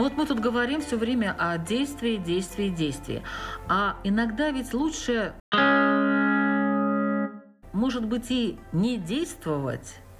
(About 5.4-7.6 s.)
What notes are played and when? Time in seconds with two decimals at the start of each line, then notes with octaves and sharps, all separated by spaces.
5.53 G#3 C#4